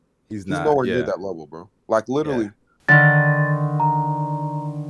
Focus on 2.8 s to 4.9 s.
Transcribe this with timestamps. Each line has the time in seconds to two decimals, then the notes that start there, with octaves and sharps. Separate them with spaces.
2.88 D3 D#3 A6
3.80 A#5